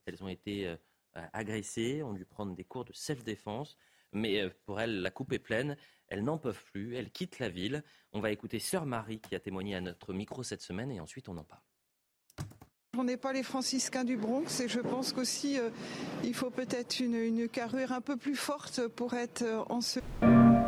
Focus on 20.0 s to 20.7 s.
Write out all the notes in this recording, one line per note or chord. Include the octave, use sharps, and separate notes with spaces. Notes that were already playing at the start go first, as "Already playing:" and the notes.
C3 G3 A#3 D5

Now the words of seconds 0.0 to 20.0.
Elles ont été euh, agressées, ont dû prendre des cours de self-défense, mais euh, pour elles, la coupe est pleine. Elles n'en peuvent plus, elles quittent la ville. On va écouter Sœur Marie qui a témoigné à notre micro cette semaine et ensuite on en parle. On n'est pas les franciscains du Bronx et je pense qu'aussi euh, il faut peut-être une, une, carrure un peu plus forte pour être euh, en ce